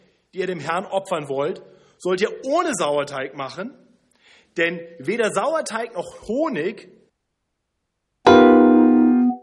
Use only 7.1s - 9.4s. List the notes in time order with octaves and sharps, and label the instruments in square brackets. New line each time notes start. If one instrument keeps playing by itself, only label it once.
[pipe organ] B3 [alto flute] D#4 [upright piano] F4 G4 A#4 [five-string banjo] B4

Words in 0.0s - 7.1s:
die ihr dem Herrn opfern wollt, sollt ihr ohne Sauerteig machen, denn weder Sauerteig noch Honig